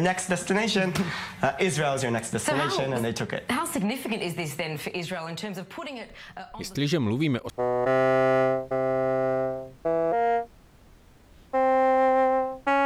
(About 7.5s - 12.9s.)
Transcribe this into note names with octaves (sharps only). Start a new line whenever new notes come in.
B2
C3
C3
E3
A#3
C4
C#4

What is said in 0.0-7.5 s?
next destination? Uh, Israel is your next destination," so how, and they took it. How significant is this then for Israel in terms of putting it? Uh, Jestliže mluvíme o